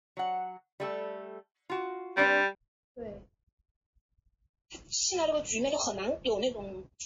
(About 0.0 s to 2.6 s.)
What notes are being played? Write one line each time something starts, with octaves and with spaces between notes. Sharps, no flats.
F#3 F#5
G3 A3 A4
F4 F#4
G3 C4 D4 B4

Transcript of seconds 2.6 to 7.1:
对，现在这个局面就很难有那种